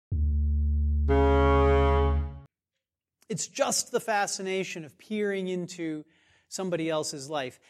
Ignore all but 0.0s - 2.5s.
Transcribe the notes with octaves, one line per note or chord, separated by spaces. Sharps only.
D2
C#3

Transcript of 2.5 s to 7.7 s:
It's just the fascination of peering into somebody else's life.